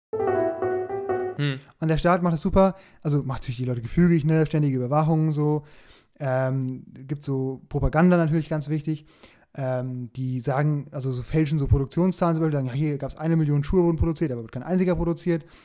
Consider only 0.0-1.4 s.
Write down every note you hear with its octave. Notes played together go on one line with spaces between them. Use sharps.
A4
G4
F#4
E4
F#4
G4
F#4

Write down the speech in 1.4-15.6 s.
Hm. Und der Staat macht das super, also macht natürlich die Leute gefügig, ne, ständige Überwachung so. Ähm, gibt so Propaganda natürlich ganz wichtig. Ähm, die sagen, also so fälschen so Produktionszahlen zum Beispiel, sagen, ja, hier gab es eine Million Schuhe wurden produziert, aber wird kein einziger produziert.